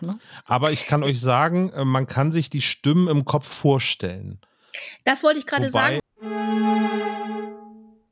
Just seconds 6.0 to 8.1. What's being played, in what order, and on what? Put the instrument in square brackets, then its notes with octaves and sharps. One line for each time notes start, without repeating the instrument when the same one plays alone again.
[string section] A3 G#4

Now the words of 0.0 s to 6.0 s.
ne? Aber ich kann euch sagen, äh, man kann sich die Stimmen im Kopf vorstellen. Das wollte ich gerade sagen.